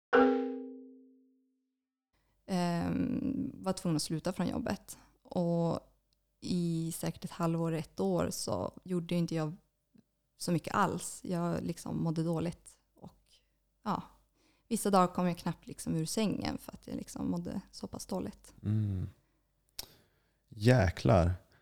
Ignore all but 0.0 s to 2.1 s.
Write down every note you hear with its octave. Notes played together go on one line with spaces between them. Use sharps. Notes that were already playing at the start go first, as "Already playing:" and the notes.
C4 G#4 A#4 B4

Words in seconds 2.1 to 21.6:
ehm, var tvungen att sluta från jobbet. Och i säkert ett halvår, ett år så gjorde inte jag så mycket alls. Jag liksom mådde dåligt. Och ja, vissa dagar kom jag knappt liksom ur sängen för att jag liksom mådde så pass dåligt. Mm. Jäklar.